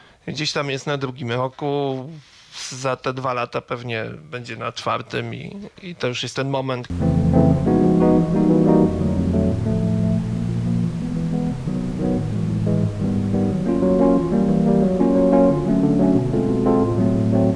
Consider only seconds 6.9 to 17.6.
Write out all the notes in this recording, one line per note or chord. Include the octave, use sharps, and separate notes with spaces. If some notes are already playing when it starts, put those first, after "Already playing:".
Already playing: F2
C#3 E3 A3 C4
F2
C#3 E3 A3 C4
F3
G#3 B3 D#4 F#4
F3
G#3 B3 D#4 F#4
E3
G3 A#3 D#4 F#4
E3
G3 A#3 D#4 F#4
F2
D3 F#3 A3
F2
D3 F#3 A3
A2
F3 A3
A2
F3 A3
A#2
F3 A#3
A#2
F3 A#3
E3
G#3 B3
E3
G#3 B3
C3
D#3 F#3 B3
C3
D#3 F#3 B3
A2
E3 G#3
A2
E3 G#3
G#2
D#3 G3 B3
G#2
D#3 G3 B3
F#3
A#3 C#4 F4
F#3
A#3 C#4 F4
E3
G3 A#3
E3
G3 A#3
F#3
A#3 C#4 F4
F#3
A#3 C#4 F4
D3
F#3 A3 C#4
D3
F#3 A3 C#4
B2
G#3 C4 F4 A4
B2
G#3 C4 F4 A4
A2
F#3 A3 C4
A2
F#3 A3 C4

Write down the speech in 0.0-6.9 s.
gdzieś tam jest na drugim roku. Za te dwa lata pewnie będzie na czwartym i, i to już jest ten moment,